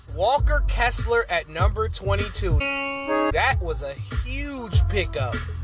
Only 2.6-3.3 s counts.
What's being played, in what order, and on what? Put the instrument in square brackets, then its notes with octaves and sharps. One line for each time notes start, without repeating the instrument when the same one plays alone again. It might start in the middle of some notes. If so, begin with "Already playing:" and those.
Already playing: [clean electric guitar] C#4
[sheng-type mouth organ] D#4 G#4 C#5